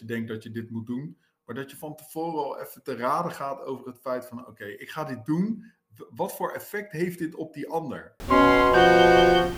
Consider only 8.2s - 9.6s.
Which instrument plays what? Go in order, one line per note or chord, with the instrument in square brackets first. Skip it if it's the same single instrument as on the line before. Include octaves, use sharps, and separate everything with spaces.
[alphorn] B2 [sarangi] C#4 [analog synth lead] C6
[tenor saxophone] F3 [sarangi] F#4 [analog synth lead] G6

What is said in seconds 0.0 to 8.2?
denkt dat je dit moet doen. Maar dat je van tevoren wel even te raden gaat over het feit van, oké, ik ga dit doen wat voor effect heeft dit op die ander?